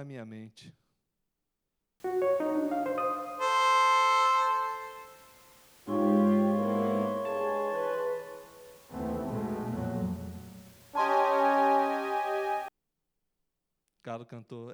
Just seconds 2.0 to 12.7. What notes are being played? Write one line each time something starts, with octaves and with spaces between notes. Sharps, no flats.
F#4
C#5
D#4
D4
F5
C5
D#6
A4 C5
G#2 F4 G4 C#5 C6 C#6
A#3 B3 E4
G2 G#3 G#4 A5
E3 B4
F1 D#2 E3 A3 B3 C4
B1 B2 G#3 A3
F2 A#2 F#3
C#4 G4 D#5 G#5 A5 C6